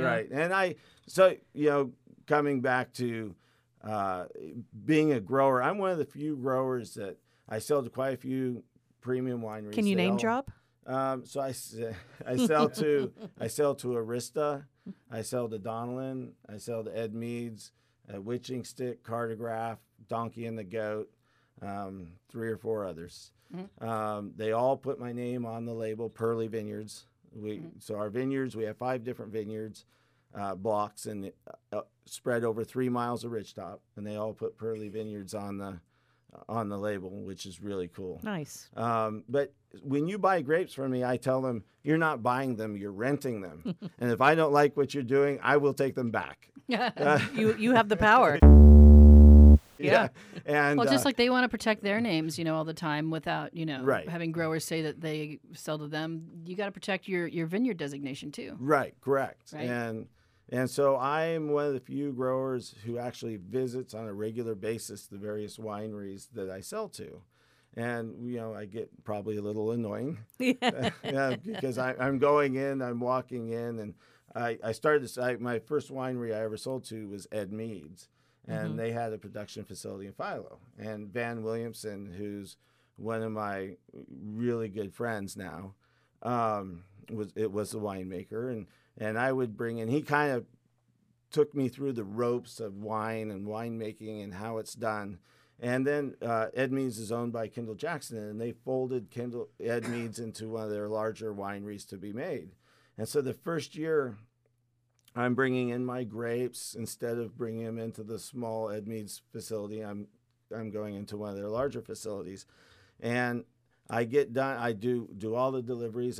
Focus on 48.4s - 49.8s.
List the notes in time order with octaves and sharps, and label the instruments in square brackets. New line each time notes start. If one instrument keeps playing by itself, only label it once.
[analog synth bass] D2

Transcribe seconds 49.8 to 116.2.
Yeah. And Well, just uh, like they want to protect their names, you know, all the time without, you know, Right. having growers say that they sell to them. You got to protect your your vineyard designation too. right, correct. Right. And and so I'm one of the few growers who actually visits on a regular basis the various wineries that I sell to. And you know, I get probably a little annoying. yeah, because I, I'm going in, I'm walking in, and I, I started this. I, my first winery I ever sold to was Edmeades, and they had a production facility in Philo. And Van Williamson, who's one of my really good friends now, um, was it was the winemaker, and and I would bring in. He kind of took me through the ropes of wine and winemaking and how it's done. And then uh, Edmeades is owned by Kendall Jackson, and they folded Kendall Edmeades into one of their larger wineries to be made. And so the first year, I'm bringing in my grapes instead of bringing them into the small Edmeades facility. I'm I'm going into one of their larger facilities, and I get done. I do do all the deliveries.